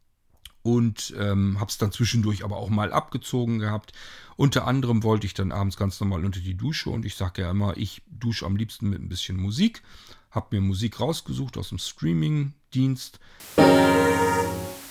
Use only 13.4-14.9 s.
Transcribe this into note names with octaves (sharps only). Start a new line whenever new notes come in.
F2 G#2 D#3 F#3 C4 C#4 A#4